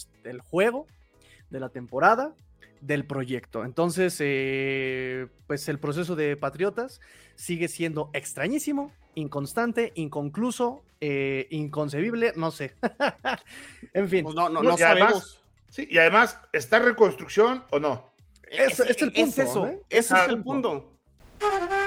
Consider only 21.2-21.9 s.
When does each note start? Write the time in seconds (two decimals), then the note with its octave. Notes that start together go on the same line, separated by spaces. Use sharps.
21.41 G#4
21.50 G4
21.59 F4
21.68 G4